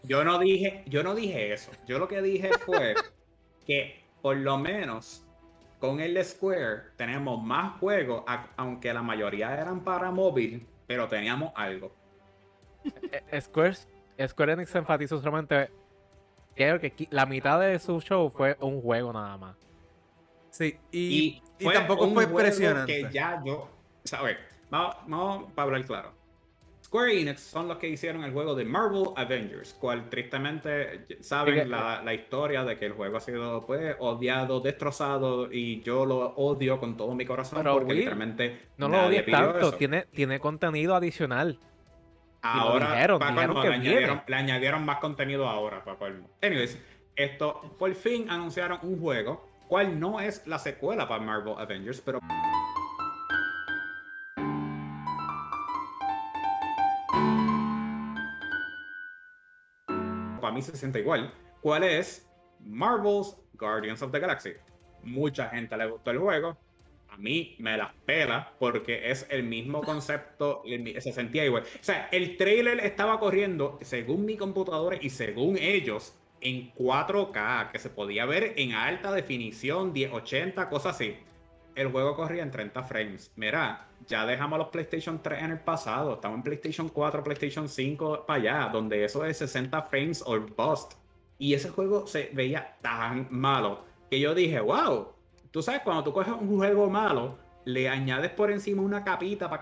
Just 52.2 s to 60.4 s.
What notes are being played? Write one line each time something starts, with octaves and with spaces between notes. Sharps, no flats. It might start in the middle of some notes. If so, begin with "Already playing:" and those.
Already playing: E2
A5
A5
B5
C6
E6
G6
F#6
G6
D2 D3 G3
B5
E6
D6
D6
B5
C6
G5
A5
A5
G5
A5
G5
C6
D2 D3 F#3 A3 B5
B5
C6
G6
G6
F#6
F#2 F#3 A3 E6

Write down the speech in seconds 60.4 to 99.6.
para mí se siente igual. ¿Cuál es? Marvel's Guardians of the Galaxy. Mucha gente le gustó el juego. A mí me la pela porque es el mismo concepto, el se sentía igual. O sea, el trailer estaba corriendo, según mi computadora y según ellos, en 4K, que se podía ver en alta definición, 1080, cosas así. El juego corría en 30 frames. Mira, ya dejamos los PlayStation 3 en el pasado. Estamos en PlayStation 4, PlayStation 5 para allá, donde eso es 60 frames or bust. Y ese juego se veía tan malo que yo dije, wow, tú sabes, cuando tú coges un juego malo, le añades por encima una capita para